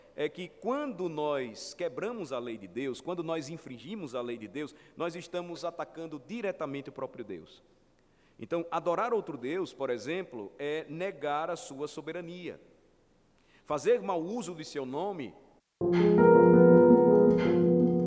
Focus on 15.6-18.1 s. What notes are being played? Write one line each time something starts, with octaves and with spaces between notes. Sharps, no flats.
F3
G#3
B3 A#4
F3
B3
F3
B3
G#3
B3
F3
B3
B3